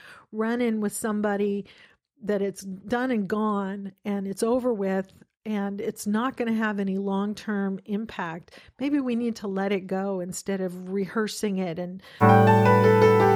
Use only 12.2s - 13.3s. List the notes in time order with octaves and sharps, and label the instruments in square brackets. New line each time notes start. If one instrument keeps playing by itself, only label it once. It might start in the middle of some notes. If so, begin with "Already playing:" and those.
Already playing: [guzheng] A2 G3 D4 [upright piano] F#5
[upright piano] G5
A5
B4
A4
A4
G4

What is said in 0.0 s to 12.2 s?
run in with somebody that it's done and gone and it's over with and it's not going to have any long term impact. Maybe we need to let it go instead of rehearsing it and